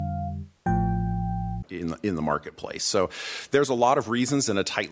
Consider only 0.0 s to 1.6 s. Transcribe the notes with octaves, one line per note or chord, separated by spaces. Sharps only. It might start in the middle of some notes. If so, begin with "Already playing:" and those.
Already playing: F2 D3 G3 F5
A1 A2 F3 G5